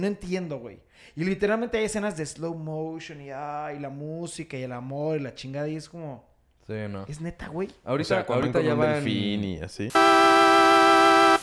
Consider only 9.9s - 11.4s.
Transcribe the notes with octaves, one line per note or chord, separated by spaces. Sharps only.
E4 G4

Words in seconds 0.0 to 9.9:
No entiendo, güey. Y literalmente hay escenas de slow motion y, ay, la música y el amor y la chingada y es como... Sí, no. ¿Es neta, güey? Ahorita, O sea, Aquaman ahorita ya van, delfín y así.